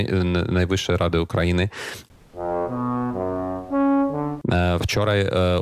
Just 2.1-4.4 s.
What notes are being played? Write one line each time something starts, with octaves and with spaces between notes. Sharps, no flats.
F2
B2
F#2
C#4
D3